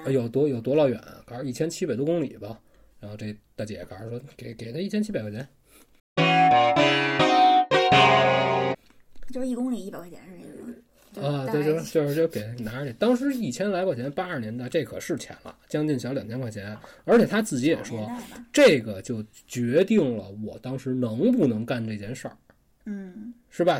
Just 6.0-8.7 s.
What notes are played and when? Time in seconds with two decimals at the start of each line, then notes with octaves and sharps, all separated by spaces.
6.17 E3 C#4 F#4
6.51 A#2
6.76 C#3 D4 E4
7.19 C4 D#4 F#4
7.71 F#4 A#4 C5
7.92 F#2 C3 G#3